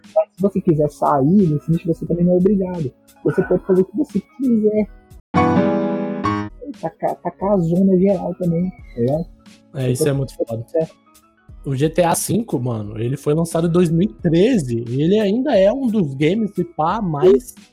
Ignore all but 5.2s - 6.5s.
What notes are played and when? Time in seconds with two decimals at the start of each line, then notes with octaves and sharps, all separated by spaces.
5.34 G2 B2 E3 B4 F#5 C#6
5.55 E3 G3 G#3 B3
6.24 G#2 C#6